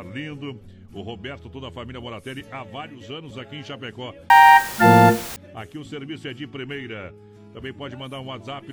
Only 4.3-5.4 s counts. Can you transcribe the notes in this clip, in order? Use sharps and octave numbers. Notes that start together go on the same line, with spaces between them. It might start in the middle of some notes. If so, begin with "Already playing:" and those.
Already playing: G5 A#5
A2 F3 A#3 F5 A5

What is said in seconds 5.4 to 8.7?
Aqui o serviço é de primeira. Também pode mandar um WhatsApp